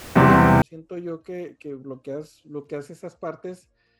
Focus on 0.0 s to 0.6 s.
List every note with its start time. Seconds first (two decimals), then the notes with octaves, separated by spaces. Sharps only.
0.16 E2 C3 G3 C4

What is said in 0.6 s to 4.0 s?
Siento yo que, que bloqueas, bloqueas esas partes.